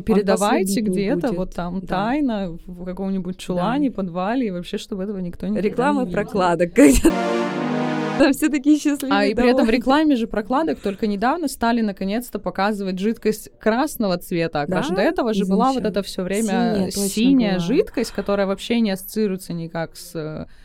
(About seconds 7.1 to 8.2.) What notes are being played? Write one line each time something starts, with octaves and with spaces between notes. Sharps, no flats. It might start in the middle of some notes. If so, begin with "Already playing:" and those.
Already playing: F#3 A#3 D4 F4
D#3 G#3 B3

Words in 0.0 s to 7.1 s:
И передавайте где-то вот там Да. тайно в каком-нибудь чулане, подвале, и вообще, чтобы этого никто не Рекламы не прокладок, когда